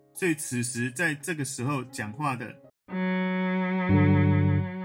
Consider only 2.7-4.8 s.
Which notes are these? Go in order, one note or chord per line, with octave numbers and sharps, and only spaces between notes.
F#3
G2 D3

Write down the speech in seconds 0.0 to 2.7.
所以此时在这个时候讲话的。